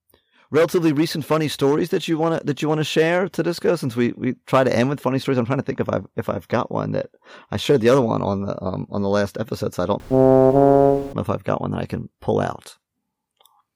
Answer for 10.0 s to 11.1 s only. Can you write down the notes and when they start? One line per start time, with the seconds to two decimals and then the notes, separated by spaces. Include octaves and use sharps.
10.11 C3
10.53 C#3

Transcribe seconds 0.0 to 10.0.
relatively recent funny stories that you want to that you want to share to discuss? Since we we try to end with funny stories, I'm trying to think if I've if I've got one that I shared the other one on the um on the last episode, so I don't